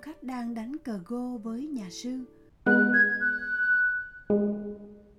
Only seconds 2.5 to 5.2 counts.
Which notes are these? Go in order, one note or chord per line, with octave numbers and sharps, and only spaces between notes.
G#3 B3 F#6
G#6
F#6
G#3